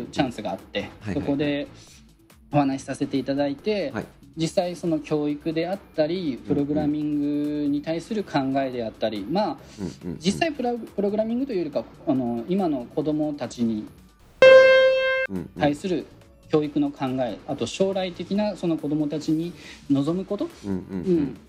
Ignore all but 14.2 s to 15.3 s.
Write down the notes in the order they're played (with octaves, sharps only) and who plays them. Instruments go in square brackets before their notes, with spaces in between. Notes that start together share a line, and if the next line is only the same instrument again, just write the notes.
[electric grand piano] C5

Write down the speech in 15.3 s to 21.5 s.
対する教育の考えあと将来的なその子どもたちに望むこと、うんうんううんん。